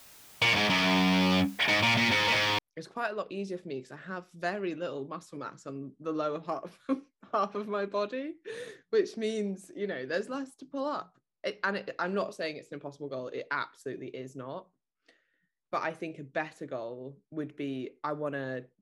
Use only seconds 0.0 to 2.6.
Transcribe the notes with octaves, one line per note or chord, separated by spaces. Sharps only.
A#2
F#2
G#2
F#2
G#2
A#2
A#2
G#2
A#2
G#2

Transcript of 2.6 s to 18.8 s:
it's quite a lot easier for me because I have very little muscle mass on the lower half half of my body, which means you know there's less to pull up. It, and it, I'm not saying it's an impossible goal. It absolutely is not. But I think a better goal would be I want to